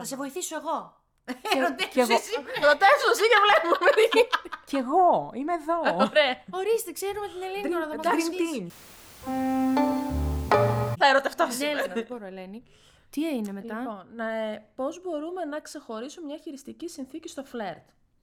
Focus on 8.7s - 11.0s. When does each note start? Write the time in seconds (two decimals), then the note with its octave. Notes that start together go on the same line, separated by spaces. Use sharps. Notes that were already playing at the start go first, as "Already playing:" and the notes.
9.25 C4
9.77 D4
10.11 D2
10.51 A#2 G#3 D5